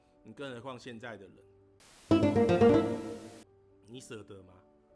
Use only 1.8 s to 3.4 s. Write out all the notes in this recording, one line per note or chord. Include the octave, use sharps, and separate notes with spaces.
E4
D4
A#3
F3
A#3
D4
E4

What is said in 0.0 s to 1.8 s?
你更何况现在的人，